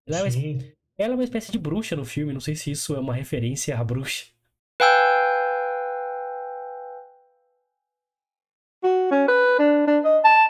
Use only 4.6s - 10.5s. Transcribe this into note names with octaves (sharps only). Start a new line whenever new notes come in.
B4 F5 G5 G#5 E6 G6
F#4
C#4
B4
D4
D4
D#5
A5